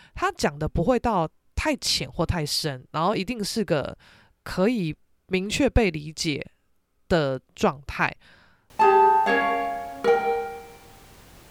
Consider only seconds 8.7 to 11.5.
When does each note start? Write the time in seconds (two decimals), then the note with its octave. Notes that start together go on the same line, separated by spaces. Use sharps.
8.79 G4 G#4 A5
9.26 C#4 A#4 C#5 F5
10.04 A#4 G5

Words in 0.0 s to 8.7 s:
他讲的不会到太浅或太深，然后一定是个可以明确被理解的状态。